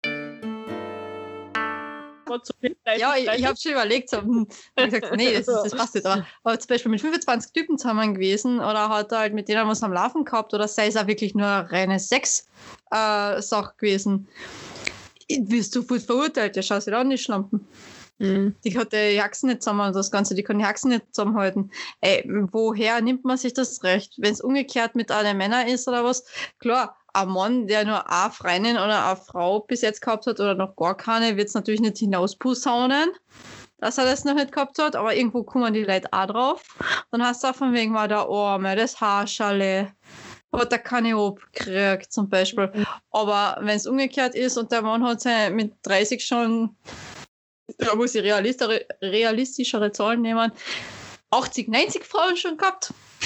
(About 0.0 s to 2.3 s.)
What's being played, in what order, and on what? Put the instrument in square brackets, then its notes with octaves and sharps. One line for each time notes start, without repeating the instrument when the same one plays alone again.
[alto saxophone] D3 [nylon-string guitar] A#3 [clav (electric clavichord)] D5
[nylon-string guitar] A3 [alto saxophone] A4
[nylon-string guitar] G2 D#4 F4
[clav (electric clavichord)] A3 [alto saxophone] D4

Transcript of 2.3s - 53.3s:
du, so viel 30, Ja, ich, ich 30. habe schon überlegt, so, hm, hab gesagt, nee, das, das passt nicht. Aber, aber zum Beispiel mit 25 Typen zusammen gewesen oder hat er halt mit denen was am Laufen gehabt oder sei es auch wirklich nur eine reine Sex-Sache gewesen. Wirst sofort verurteilt, ja, schau sie an, die Schlampen. Mhm. Die hat die Haxen nicht zusammen und das Ganze, die kann die Haxen nicht zusammenhalten. Ey, woher nimmt man sich das Recht? Wenn es umgekehrt mit einem Männer ist oder was, klar, ein Mann, der nur eine Freundin oder eine Frau bis jetzt gehabt hat oder noch gar keine, wird es natürlich nicht hinausposaunen, dass er das noch nicht gehabt hat, aber irgendwo kommen die Leute auch drauf. Dann hast du auch von wegen mal der Arme, das Haarschale, hat er keine abgekriegt zum Beispiel. Aber wenn es umgekehrt ist und der Mann hat sein, mit 30 schon, da muss ich realistischere Zahlen nehmen, 80, 90 Frauen schon gehabt.